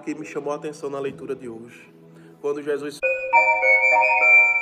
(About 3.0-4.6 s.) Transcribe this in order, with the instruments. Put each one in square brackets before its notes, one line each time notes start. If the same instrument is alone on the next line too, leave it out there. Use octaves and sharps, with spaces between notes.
[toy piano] C5 [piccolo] D#7
[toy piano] D#5 F#5 A#5 [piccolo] D7
[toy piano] C5 [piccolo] C#7
[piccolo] D7
[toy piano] D#5 F#5 A#5
[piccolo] D#7
C#7
[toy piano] B4 [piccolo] D7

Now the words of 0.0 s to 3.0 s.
que me chamou a atenção na leitura de hoje. Quando Jesus